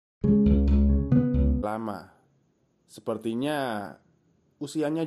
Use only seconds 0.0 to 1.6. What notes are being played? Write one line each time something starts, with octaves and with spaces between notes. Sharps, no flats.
C#3 G#3
C#2
C#2
C#3
C#3 B3
C#2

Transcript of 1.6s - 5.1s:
lama. Sepertinya usianya